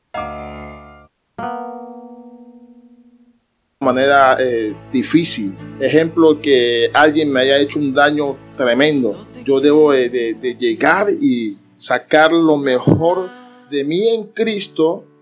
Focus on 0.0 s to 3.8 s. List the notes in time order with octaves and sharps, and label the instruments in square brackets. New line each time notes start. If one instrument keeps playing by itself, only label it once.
[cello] D2 [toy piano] D#5 F#5 A#5 [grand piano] F5 D6
[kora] A#3 B3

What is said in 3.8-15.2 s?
manera eh, difícil. Ejemplo, que alguien me haya hecho un daño tremendo. Yo debo de, llegar y sacar lo mejor de mí en Cristo